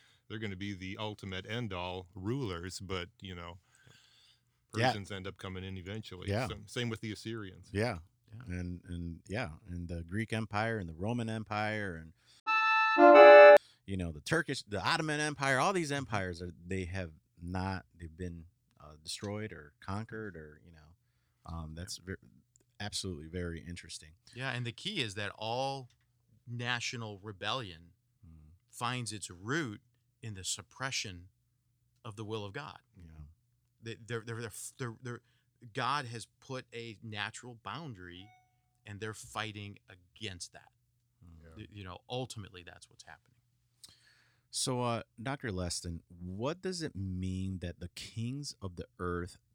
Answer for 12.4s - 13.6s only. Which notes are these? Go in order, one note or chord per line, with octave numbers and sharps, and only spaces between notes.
A5 E6
D4 F4
G#4 D5 F#5 E6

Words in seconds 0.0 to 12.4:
they're going to be the ultimate end all rulers, but you know. Yeah. Persians end up coming in eventually. Yeah. So- same with the Assyrians. Yeah. Yeah. And and yeah, and the Greek Empire and the Roman Empire and